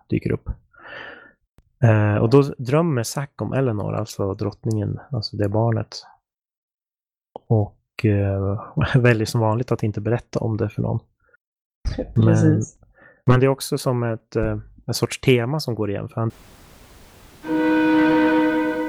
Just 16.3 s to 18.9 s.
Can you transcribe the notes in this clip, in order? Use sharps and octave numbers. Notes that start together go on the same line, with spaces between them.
D#4 B4